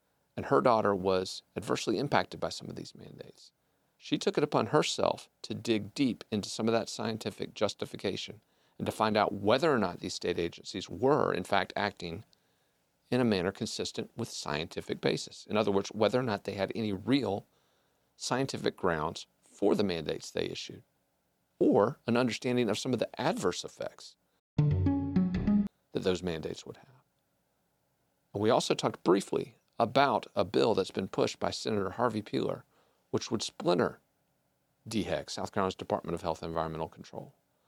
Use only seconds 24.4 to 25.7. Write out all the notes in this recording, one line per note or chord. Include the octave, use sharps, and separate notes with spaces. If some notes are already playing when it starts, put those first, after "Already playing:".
D3
F#2
C#4
F#3
D#1
G#3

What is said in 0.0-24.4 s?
and her daughter was adversely impacted by some of these mandates. She took it upon herself to dig deep into some of that scientific justification and to find out whether or not these state agencies were, in fact, acting in a manner consistent with scientific basis. In other words, whether or not they had any real scientific grounds for the mandates they issued, or an understanding of some of the adverse effects